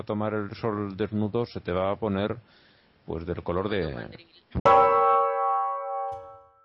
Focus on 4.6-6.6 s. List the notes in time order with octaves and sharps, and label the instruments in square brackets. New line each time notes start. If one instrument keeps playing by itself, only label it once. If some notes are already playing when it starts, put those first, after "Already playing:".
[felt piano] A#4 C#5 G5 B5 C#6 E6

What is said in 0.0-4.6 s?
a tomar el sol desnudo se te va a poner pues del color de...